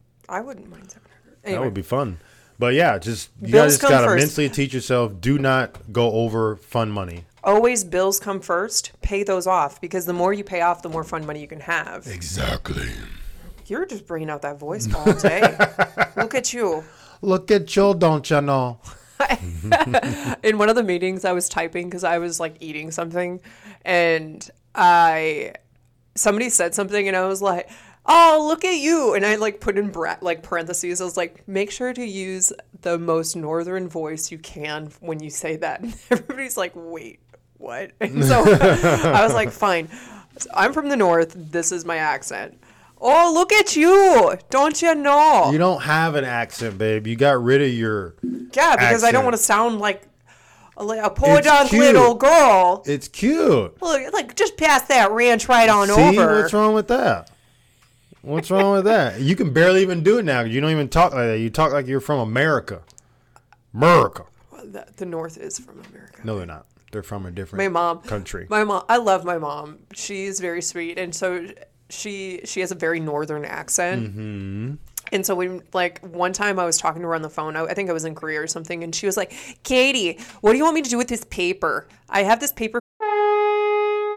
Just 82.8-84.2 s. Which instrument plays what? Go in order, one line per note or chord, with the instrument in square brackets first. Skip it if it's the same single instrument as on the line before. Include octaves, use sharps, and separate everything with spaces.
[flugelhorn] G#4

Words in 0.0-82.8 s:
I wouldn't mind 700. That would be fun. But yeah, just you Bills guys come gotta first. mentally teach yourself: do not go over fun money. always bills come first. Pay those off because the more you pay off, the more fun money you can have. Exactly. You're just bringing out that voice all day. Look at you. Look at you, don't you know? in one of the meetings I was typing because I was like eating something and I somebody said something and I was like, "Oh, look at you." And I like put in bra- like parentheses. I was like, "Make sure to use the most northern voice you can when you say that." And everybody's like, "Wait, what?" And so I was like, "Fine. I'm from the north. This is my accent." Oh, look at you. Don't you know? You don't have an accent, babe. You got rid of your. yeah, because I don't want to sound like a, a podunk cute. little girl. It's cute. Look, like just pass that ranch right on See over. what's wrong with that? What's wrong with that? You can barely even do it now. You don't even talk like that. You talk like you're from America. America. Well, the, the North is from America. No, they're not. They're from a different my mom country. my mom i love my mom she's very sweet and so she she has a very northern accent Mm-hmm. and so we like one time i was talking to her on the phone I, I think i was in korea or something and she was like katie what do you want me to do with this paper i have this paper